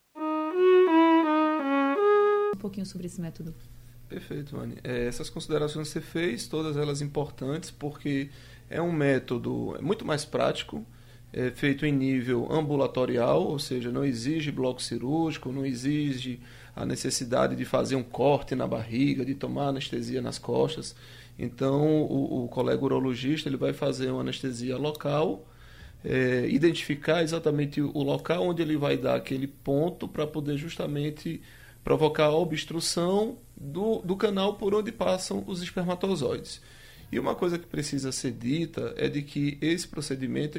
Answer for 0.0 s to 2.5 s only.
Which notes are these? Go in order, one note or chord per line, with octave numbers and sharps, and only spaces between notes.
D#4
F#4
E4
D#4
C#4
G#4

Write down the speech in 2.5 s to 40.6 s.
um pouquinho sobre esse método. Perfeito, Anne. É, essas considerações que você fez, todas elas importantes, porque é um método muito mais prático, é feito em nível ambulatorial, ou seja, não exige bloco cirúrgico, não exige a necessidade de fazer um corte na barriga, de tomar anestesia nas costas. Então, o, o colega urologista ele vai fazer uma anestesia local é, identificar exatamente o local onde ele vai dar aquele ponto para poder justamente provocar a obstrução do, do canal por onde passam os espermatozoides. E uma coisa que precisa ser dita é de que esse procedimento